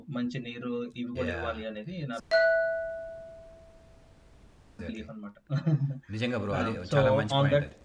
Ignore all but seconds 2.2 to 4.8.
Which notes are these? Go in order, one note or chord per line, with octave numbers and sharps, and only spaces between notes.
E5 F#6